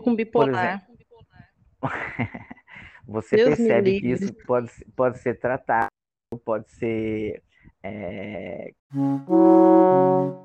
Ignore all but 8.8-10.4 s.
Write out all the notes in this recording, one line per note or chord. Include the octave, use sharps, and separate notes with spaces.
C#3
F#3 E4
C#3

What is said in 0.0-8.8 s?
então, com bipolar. você Deus percebe que isso pode, pode ser tratado, pode ser é,